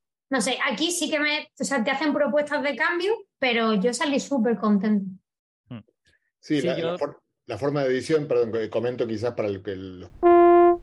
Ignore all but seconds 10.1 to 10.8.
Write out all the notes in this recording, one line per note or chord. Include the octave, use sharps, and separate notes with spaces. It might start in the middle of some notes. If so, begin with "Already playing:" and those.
F4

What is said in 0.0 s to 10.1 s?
no sé, aquí sí que me, o sea, te hacen propuestas de cambio, pero yo salí súper contento. Sí, la, la, for la, forma de edición, perdón, comento quizás para el que, los